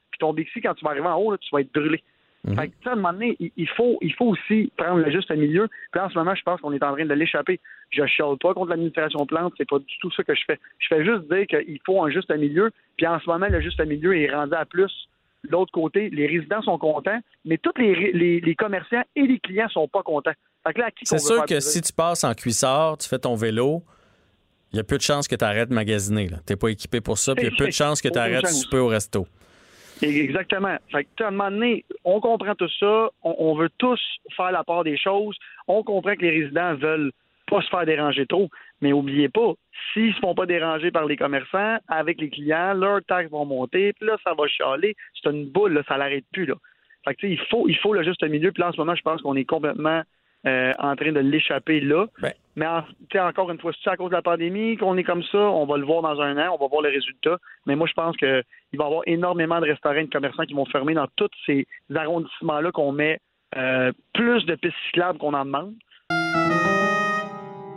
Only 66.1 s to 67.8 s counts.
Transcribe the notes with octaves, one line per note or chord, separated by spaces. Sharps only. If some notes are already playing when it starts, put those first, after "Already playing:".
Already playing: E3 F5
E3 E5
E3
F3 D#5
G3
G#3